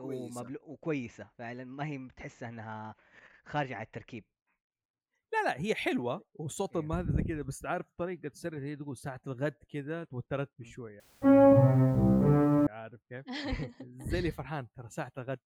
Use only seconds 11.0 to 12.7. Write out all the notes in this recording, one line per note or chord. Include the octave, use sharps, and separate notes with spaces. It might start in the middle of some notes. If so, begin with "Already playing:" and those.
C#4
C3
C2
D3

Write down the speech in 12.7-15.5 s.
عارف كيف؟ زي اللي فرحان ترى ساعة الغد